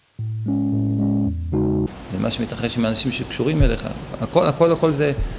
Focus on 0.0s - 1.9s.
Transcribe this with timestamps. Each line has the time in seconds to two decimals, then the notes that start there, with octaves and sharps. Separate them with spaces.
0.19 A2
0.46 G#3 C#4
0.73 A2
0.99 G#3 C#4
1.26 E2
1.52 C#3 G#3 D#4 F#4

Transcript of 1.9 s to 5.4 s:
ומה שמתרחש עם האנשים שקשורים אליך. הכל, הכל, הכל זה